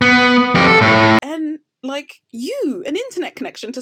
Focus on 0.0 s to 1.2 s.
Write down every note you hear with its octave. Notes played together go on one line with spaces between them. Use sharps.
B3
F2 G4
A4
A2